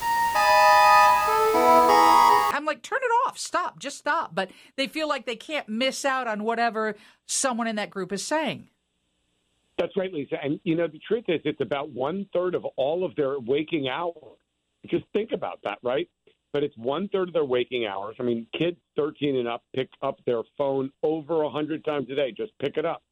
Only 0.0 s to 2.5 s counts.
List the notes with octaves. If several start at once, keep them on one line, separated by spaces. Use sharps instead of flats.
A#5
D#5 G#5 A5 B5
A4
B3 E4
G#4 A#5 B5 C#6